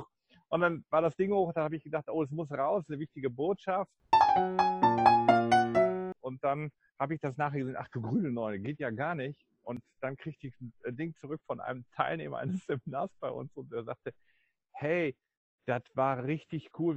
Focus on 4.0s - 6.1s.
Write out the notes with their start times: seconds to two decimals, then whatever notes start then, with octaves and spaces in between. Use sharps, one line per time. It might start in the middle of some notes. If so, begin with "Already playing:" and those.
4.13 A5
4.21 G#5
4.29 G5
4.36 F#3 F#5
4.59 G#5
4.82 A#2 A5
4.98 G5
5.06 G#5
5.28 A#2 F5
5.52 F#5
5.75 F#3 E5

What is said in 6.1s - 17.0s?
Und dann habe ich das nachher gesehen, ach du grüne Neune, geht ja gar nicht. Und dann kriegte ich ein Ding zurück von einem Teilnehmer eines Seminars bei uns und der sagte, hey, das war richtig cool.